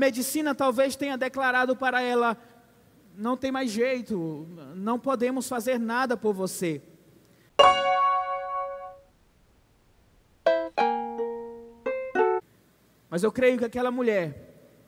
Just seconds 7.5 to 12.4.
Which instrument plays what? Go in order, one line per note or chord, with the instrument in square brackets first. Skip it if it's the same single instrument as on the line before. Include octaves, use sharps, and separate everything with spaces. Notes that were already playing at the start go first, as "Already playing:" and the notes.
[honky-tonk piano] C#5 F#5 [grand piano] C#6 F7
[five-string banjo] E4 C5 E5
A#3 G5 G#5
[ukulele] A#4
C5
F#4 A4